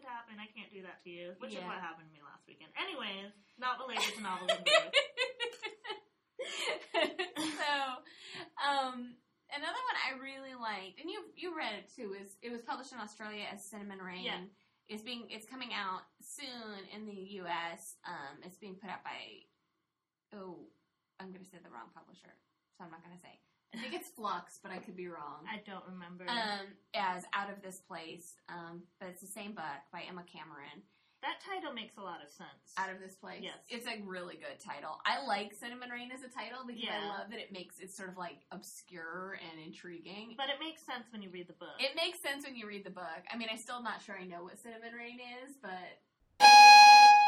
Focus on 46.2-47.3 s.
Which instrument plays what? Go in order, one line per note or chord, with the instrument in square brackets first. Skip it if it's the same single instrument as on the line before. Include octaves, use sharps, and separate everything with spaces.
[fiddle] G#5